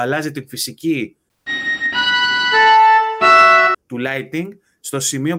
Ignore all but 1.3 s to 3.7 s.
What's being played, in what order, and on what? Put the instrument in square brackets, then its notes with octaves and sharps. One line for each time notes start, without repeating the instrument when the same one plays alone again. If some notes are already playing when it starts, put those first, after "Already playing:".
[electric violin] A#6
B5 F#6
[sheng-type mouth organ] A4 A5
[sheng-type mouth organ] F#4 E5 [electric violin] E6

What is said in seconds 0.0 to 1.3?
αλλάζει την φυσική